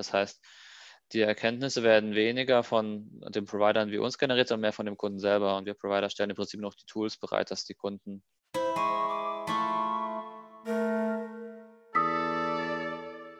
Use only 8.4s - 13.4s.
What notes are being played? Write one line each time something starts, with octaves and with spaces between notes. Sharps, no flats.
E4 C5
G#3 C#6
D6
A3 E4 F4 C#6
A3 A#4
E2 A4 D5 D#6 E6 B6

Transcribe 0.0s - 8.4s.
Das heißt, die Erkenntnisse werden weniger von den Providern wie uns generiert, sondern mehr von dem Kunden selber. Und wir Provider stellen im Prinzip noch die Tools bereit, dass die Kunden